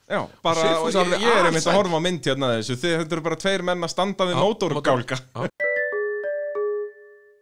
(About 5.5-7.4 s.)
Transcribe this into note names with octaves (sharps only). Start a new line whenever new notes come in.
B4 D5 B6
A6
G#4
D5
G#4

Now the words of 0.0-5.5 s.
Já, bara, Sigfús ég, alveg ég er einmitt að horfa á mynd hérna þessu. Þið eru bara tveir menn að standa við Já, mótorgálka